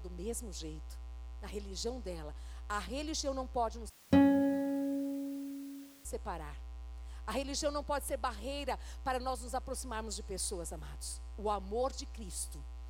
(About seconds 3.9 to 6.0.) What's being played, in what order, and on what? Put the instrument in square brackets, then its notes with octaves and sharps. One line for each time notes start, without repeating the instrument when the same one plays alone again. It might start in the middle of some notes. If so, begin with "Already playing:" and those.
[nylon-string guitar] C#4